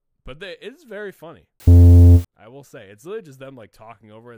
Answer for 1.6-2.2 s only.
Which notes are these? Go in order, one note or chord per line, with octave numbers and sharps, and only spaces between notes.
F2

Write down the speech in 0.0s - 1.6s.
but they it's very funny.